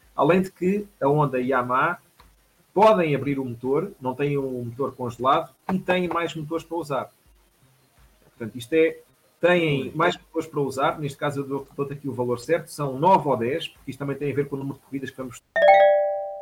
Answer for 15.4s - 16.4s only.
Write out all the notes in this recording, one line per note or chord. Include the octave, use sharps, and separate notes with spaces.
E5
D5
G5
F5
D5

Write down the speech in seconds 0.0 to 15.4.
Além de que a Honda e a Yamaha podem abrir o motor, não têm um motor congelado e têm mais motores para usar. Portanto, isto é têm mais pessoas para usar, neste caso eu dou, aqui o valor certo, são 9 ou 10, porque isto também tem a ver com o número de corridas que vamos